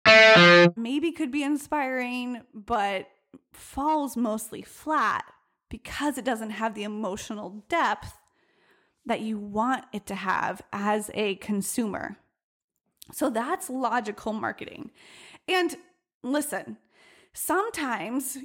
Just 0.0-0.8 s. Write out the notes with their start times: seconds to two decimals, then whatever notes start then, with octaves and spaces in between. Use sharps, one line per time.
0.07 A3
0.36 F3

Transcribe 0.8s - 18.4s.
maybe could be inspiring, but falls mostly flat because it doesn't have the emotional depth that you want it to have as a consumer. So that's logical marketing. And listen, sometimes